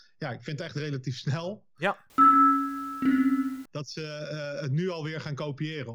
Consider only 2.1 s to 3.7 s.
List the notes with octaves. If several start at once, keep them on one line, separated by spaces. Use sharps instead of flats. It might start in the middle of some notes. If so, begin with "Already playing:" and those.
C#4 E6 G#6
C4 C#4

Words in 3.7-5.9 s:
dat ze eh, het nu alweer gaan kopiëren.